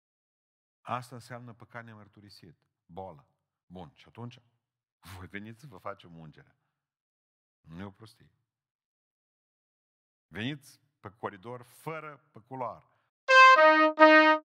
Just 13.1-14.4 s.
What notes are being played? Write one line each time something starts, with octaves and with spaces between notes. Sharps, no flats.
C5
D#4
D#4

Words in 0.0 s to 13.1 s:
Asta înseamnă păcat nemărturisit, boală. Bun, și atunci voi veniți să vă facem ungerea. Nu e o prostie. Veniți pe coridor fără pe culoar,